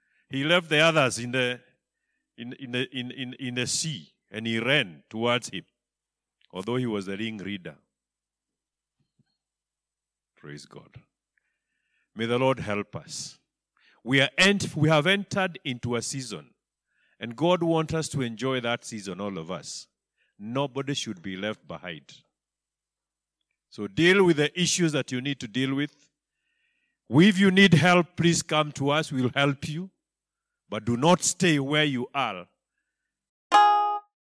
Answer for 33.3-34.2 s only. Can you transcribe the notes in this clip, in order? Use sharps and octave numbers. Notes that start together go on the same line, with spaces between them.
F4 G#4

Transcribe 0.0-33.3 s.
He left the others in the in, in the in, in, in the sea and he ran towards him. Although he was the ring reader. Praise God. May the Lord help us. We, are ent- we have entered into a season, and God wants us to enjoy that season, all of us. Nobody should be left behind. So deal with the issues that you need to deal with. If you need help, please come to us. We'll help you. But do not stay where you are.